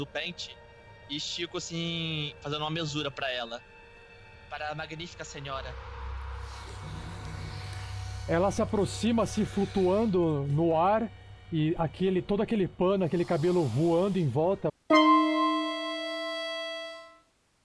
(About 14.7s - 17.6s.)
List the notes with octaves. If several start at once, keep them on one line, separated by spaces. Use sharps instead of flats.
D#4 E5 C6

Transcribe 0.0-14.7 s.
do pente e estico assim, fazendo uma mesura pra ela. Para a magnífica senhora. Ela se aproxima, se flutuando no ar e aquele todo aquele pano, aquele cabelo voando em volta.